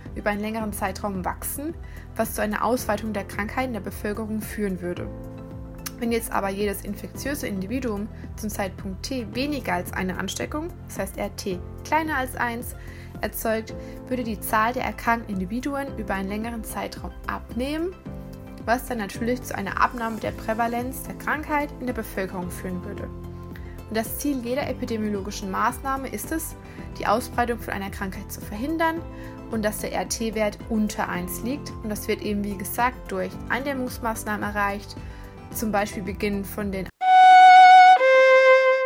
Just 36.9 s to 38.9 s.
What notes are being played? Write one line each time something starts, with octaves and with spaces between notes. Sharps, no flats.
F#5
C5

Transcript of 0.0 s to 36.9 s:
über einen längeren Zeitraum wachsen, was zu einer Ausweitung der Krankheit in der Bevölkerung führen würde. Wenn jetzt aber jedes infektiöse Individuum zum Zeitpunkt T weniger als eine Ansteckung, das heißt RT kleiner als 1, erzeugt, würde die Zahl der erkrankten Individuen über einen längeren Zeitraum abnehmen, was dann natürlich zu einer Abnahme der Prävalenz der Krankheit in der Bevölkerung führen würde. Und das Ziel jeder epidemiologischen Maßnahme ist es, die Ausbreitung von einer Krankheit zu verhindern und dass der RT-Wert unter 1 liegt. Und das wird eben, wie gesagt, durch Eindämmungsmaßnahmen erreicht, zum Beispiel Beginn von den